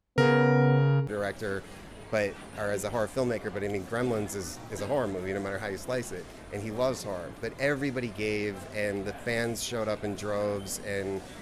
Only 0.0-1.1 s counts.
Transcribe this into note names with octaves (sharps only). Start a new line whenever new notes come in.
C#3 B3 A#4